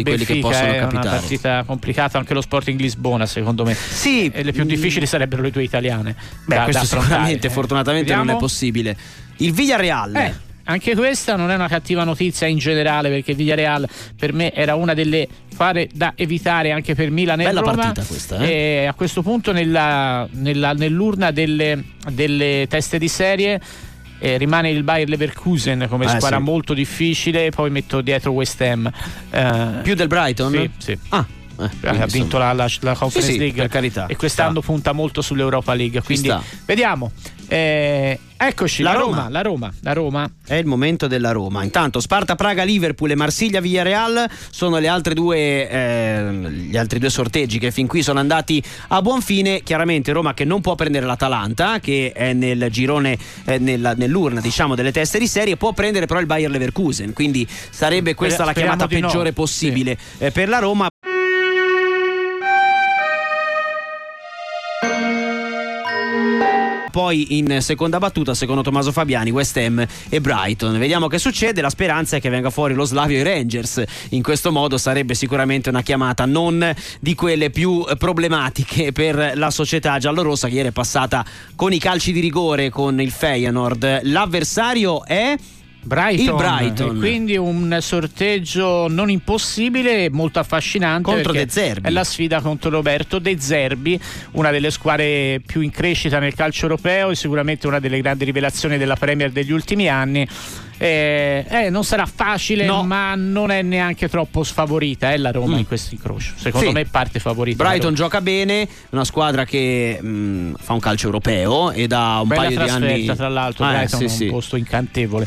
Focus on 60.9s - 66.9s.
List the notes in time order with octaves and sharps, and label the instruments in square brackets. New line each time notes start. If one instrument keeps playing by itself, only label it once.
[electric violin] F#4
G5
D#5
[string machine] D#5 F5
[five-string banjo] A#3 [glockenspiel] G6 C#7
[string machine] A#3 G#4 A#4 [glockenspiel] B5 G6 A#6
[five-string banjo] G4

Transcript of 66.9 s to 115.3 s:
Poi in seconda battuta, secondo Tommaso Fabiani, West Ham e Brighton. Vediamo che succede. La speranza è che venga fuori lo Slavio e i Rangers. In questo modo sarebbe sicuramente una chiamata non di quelle più eh, problematiche per la società giallorossa che ieri è passata con i calci di rigore con il Feyenoord. L'avversario è Brighton, Il Brighton. E quindi un sorteggio non impossibile, molto affascinante. Contro De Zerbi. È la sfida contro Roberto De Zerbi, una delle squadre più in crescita nel calcio europeo e sicuramente una delle grandi rivelazioni della Premier degli ultimi anni. Eh, eh, non sarà facile, No. ma non è neanche troppo sfavorita eh, la Roma Mm. in questo incrocio. Secondo Sì. me parte favorita. Brighton gioca bene, una squadra che mh, fa un calcio europeo e da un Bella paio di anni tra l'altro, Eh, Brighton sì, è sì. un posto incantevole.